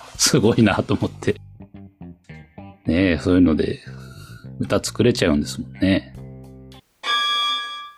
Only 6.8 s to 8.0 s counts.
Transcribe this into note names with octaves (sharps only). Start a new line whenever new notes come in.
D6 G#6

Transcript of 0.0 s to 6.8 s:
すごいなと思って。ねえ、そういうので、歌作れちゃうんですもんね。